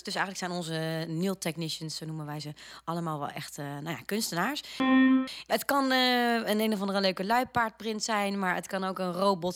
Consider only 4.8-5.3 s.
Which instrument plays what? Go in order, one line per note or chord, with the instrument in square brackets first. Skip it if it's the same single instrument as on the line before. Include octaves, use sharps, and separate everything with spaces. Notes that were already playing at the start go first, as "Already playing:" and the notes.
Already playing: [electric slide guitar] C4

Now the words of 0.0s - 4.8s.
Dus eigenlijk zijn onze nail technicians, zo noemen wij ze, allemaal wel echt eh, nou ja, kunstenaars.